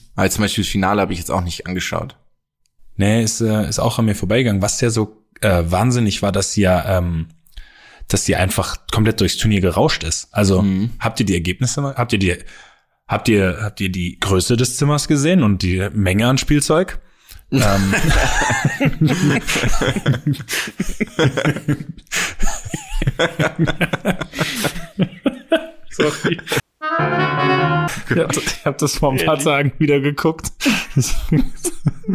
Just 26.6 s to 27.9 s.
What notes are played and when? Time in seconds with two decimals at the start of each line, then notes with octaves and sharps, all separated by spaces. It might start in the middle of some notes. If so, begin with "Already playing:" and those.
26.82 D#4
26.90 E4
26.98 D2 F4
27.10 F4
27.18 D3 F#4
27.37 C#3 F#4
27.49 F#4
27.57 D#2 F4